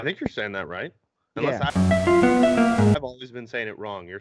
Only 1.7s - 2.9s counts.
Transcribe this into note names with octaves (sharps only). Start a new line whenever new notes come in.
F#2
E5
F4
B3
E5
A#3
G#2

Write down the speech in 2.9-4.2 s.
I've always been saying it wrong, you're